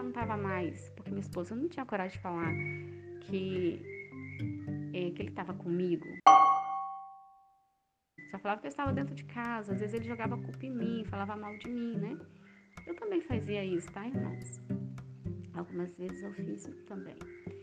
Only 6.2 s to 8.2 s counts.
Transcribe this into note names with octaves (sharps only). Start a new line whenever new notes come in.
G5 C#6